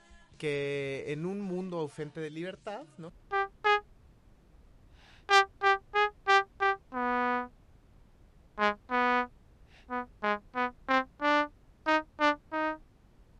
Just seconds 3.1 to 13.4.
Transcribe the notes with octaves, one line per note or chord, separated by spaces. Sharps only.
G4
G#4
G4
G4
G#4
G4
G4
B3
G#3
B3
B3
G#3
B3
C4
D4
D#4
D4
D#4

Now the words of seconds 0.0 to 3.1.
que en un mundo ausente de libertad, ¿no?